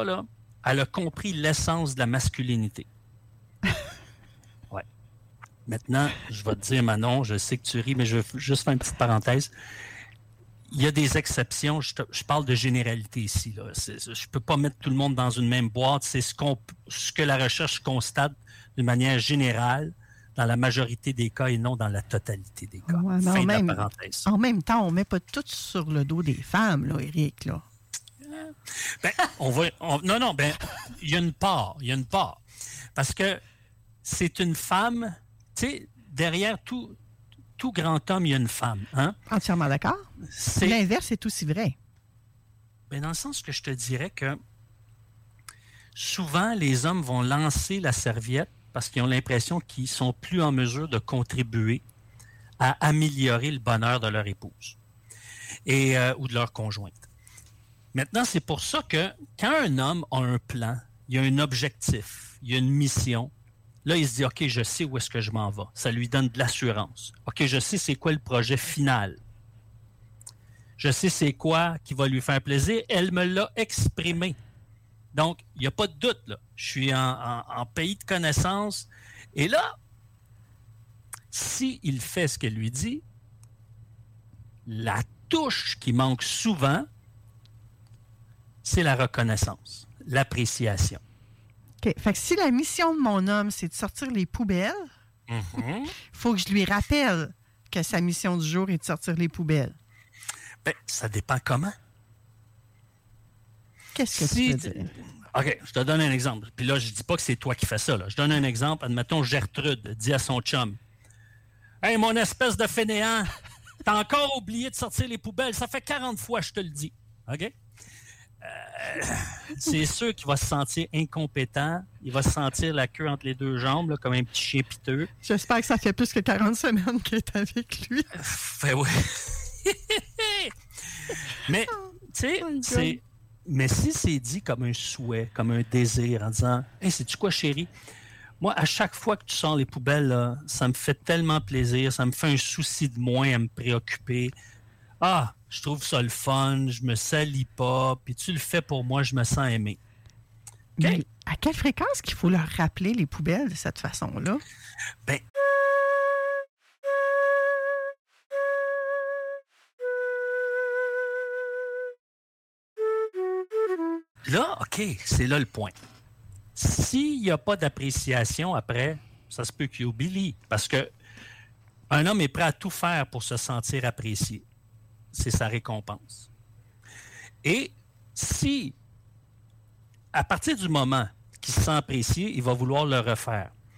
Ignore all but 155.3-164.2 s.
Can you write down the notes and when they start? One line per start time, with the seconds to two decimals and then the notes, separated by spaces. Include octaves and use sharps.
155.36 C#5
156.84 C#5
158.32 C#5
159.81 B4
162.78 A4
163.15 F#4
163.52 A4
163.68 F#4
163.77 E4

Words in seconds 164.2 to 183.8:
là, OK, c'est là le point. S'il n'y a pas d'appréciation après, ça se peut qu'il oublie. Parce que un homme est prêt à tout faire pour se sentir apprécié. C'est sa récompense. Et si, à partir du moment qu'il se sent apprécié, il va vouloir le refaire.